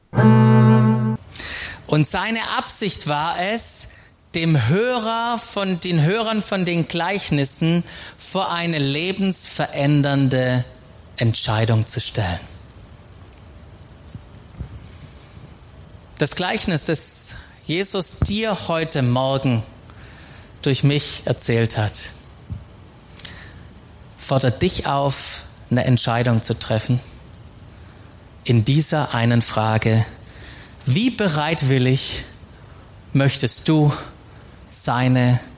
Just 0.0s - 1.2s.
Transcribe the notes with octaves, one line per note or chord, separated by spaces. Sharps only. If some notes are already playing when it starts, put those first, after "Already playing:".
B2 A3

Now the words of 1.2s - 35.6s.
Und seine Absicht war es, dem Hörer von den Hörern von den Gleichnissen vor eine lebensverändernde Entscheidung zu stellen. Das Gleichnis, das Jesus dir heute Morgen durch mich erzählt hat, fordert dich auf, eine Entscheidung zu treffen in dieser einen Frage. Wie bereitwillig möchtest du seine